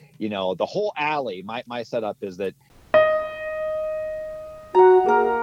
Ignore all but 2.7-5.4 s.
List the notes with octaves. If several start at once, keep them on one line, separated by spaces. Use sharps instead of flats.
D#5
F#4 F#5 A#5
A#3 G#4 A#4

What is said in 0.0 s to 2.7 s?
You know, the whole alley. My my setup is that